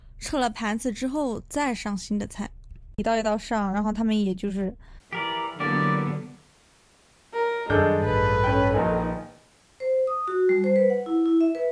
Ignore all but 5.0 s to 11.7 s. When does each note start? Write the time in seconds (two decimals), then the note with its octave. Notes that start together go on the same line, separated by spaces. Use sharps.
5.13 E3 G4 A#4 D5
5.60 D3 E3 F#3 A#3 B3 G4 D5
7.34 A#4
7.70 F#2 D#3 G3 G#3 D4 G#4 A4 G6
8.05 A1 G2 B4
8.44 C#4 G5
8.74 A#1 D#3 G#5
9.80 C5
10.07 D#6
10.28 F#4
10.49 G3
10.64 C5
10.76 B4
10.90 F#5
11.06 E4
11.26 E4
11.41 E5
11.55 B4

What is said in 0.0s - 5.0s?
撤了盘子之后再上新的菜，一道一道上，然后他们也就是